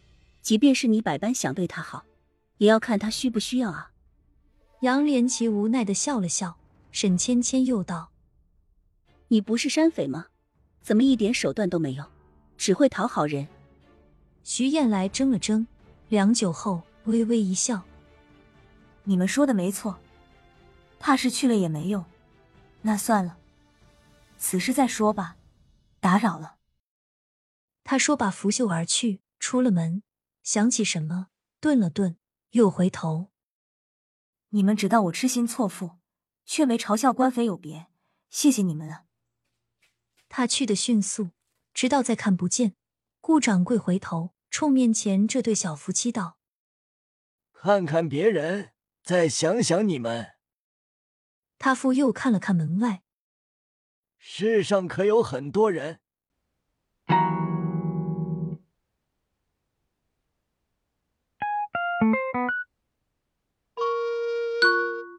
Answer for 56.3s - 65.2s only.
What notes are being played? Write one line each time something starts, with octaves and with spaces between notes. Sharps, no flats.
D#2 E3 F#3 F#4 D#5 A#5
G#5
F5
A3
C5
B3
F#6
A#4 B5 C#6
F4 C#6 F#6